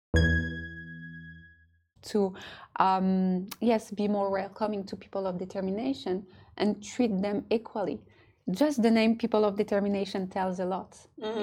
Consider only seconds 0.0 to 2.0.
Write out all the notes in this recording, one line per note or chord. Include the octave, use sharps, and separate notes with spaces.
E2 G#6